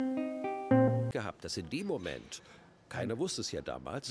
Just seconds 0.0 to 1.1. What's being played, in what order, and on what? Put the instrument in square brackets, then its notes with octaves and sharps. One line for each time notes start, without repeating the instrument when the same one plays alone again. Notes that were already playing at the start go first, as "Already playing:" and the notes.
Already playing: [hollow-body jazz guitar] C4
D#4
G4
[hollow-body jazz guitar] A#2 [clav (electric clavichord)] C4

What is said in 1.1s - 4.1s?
gehabt, dass in dem Moment keiner wusste es ja damals.